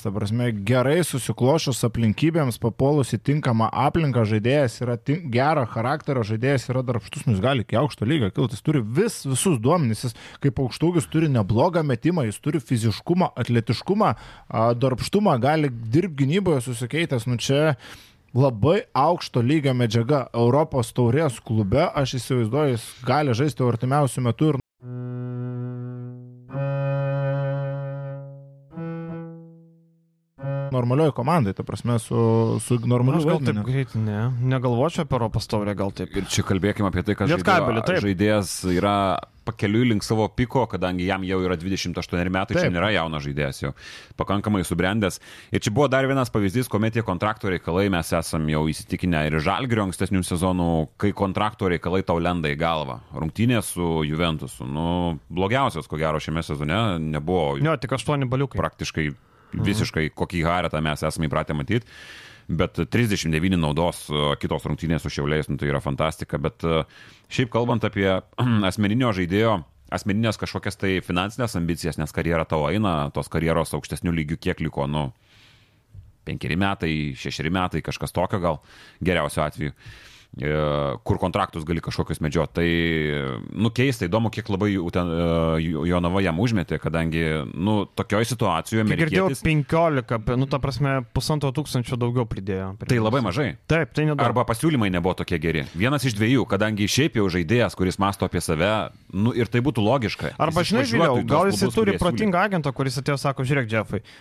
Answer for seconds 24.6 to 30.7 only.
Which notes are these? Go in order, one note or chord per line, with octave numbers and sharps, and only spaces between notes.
B2
C#3
E3
C#3